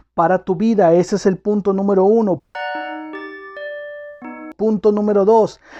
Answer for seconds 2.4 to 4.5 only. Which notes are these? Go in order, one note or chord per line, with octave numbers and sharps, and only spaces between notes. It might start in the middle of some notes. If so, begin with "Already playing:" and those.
D5 F#5 A#5 F#6
D#4
G4 A6
D5
B3 D#4